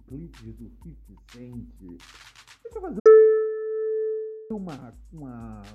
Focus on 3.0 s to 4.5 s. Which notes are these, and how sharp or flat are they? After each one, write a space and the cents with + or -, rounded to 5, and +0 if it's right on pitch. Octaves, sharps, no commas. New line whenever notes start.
A4 -10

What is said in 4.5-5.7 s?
uma, uma